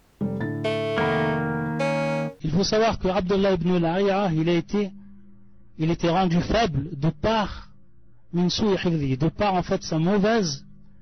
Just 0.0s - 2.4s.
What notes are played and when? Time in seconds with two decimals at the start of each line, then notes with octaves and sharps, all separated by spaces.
0.21 F1 G3
0.40 A2 D3 A6
0.64 A3
0.98 F1 D#3 A#3 F#5 B5
1.80 C#4 A#4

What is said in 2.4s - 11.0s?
Il faut savoir que Abdullah ibn La'i'a, il a été, il était rendu faible de par de par en fait sa mauvaise,